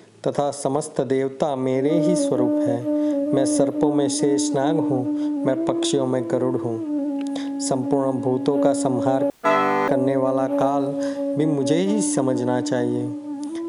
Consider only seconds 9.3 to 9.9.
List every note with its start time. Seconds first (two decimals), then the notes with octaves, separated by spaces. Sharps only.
9.43 D3 G3 B3 E5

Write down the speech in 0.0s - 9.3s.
तथा समस्त देवता मेरे ही स्वरूप है। मैं सर्पों में शेषनाग हूँ, मैं पक्षियों में गरुड़ हूँ। संपूर्ण भूतों का संहार